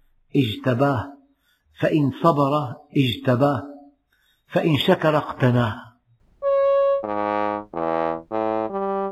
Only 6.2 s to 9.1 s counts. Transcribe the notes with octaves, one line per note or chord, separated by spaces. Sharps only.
C#5
G#2
E2
A2
G3